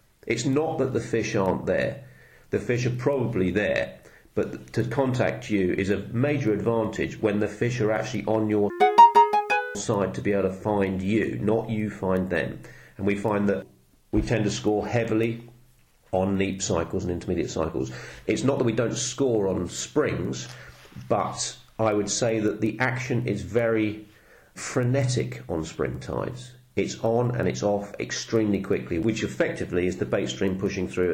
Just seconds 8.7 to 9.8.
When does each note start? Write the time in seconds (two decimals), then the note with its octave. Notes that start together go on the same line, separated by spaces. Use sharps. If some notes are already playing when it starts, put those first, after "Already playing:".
Already playing: F4
8.80 G#4 F#5
8.98 A#5
9.15 G#4 A#5
9.33 G#5
9.50 B4 G#5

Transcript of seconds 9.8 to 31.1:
side to be able to find you, not you find them. And we find that we tend to score heavily on neap cycles and intermediate cycles. It's not that we don't score on springs, but I would say that the action is very frenetic on spring tides. It's on and it's off extremely quickly, which effectively is the bait stream pushing through